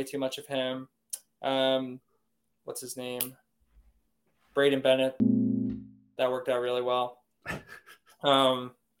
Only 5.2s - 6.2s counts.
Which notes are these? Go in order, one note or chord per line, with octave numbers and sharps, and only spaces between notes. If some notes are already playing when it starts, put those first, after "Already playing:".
Already playing: A#2 G#3 C4